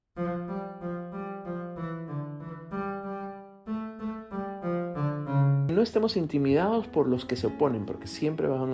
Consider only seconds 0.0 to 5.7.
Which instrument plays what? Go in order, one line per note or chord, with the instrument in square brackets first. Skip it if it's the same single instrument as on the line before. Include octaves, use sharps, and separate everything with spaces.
[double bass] F3
G3
F3
G3
F3
E3
D3
E3
G3
G3
A3
A3
G3
F3
D3
C#3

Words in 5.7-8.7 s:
no estemos intimidados por los que se oponen, porque siempre van